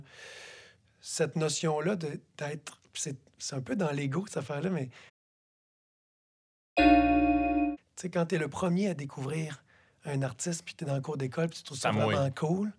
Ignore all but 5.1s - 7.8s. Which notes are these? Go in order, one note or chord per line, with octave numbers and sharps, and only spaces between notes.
A#1 D4 D#4 C#5 F5 D#7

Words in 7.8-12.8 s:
sais, quand tu es le premier à découvrir un artiste, puis tu es dans le cours d'école, puis tu trouves ça vraiment cool,